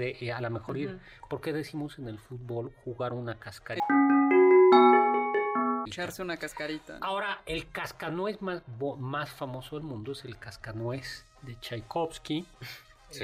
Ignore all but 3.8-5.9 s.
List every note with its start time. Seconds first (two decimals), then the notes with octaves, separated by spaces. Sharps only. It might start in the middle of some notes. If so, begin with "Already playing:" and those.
Already playing: G#5
3.90 C#4
4.10 C#4
4.31 F#4
4.51 F#4
4.72 B3 G#5
4.93 G#4
5.14 G#4
5.34 G#4
5.55 B3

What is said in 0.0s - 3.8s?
de, eh, a lo mejor ir- por qué decimos en el fútbol jugar una cascarita.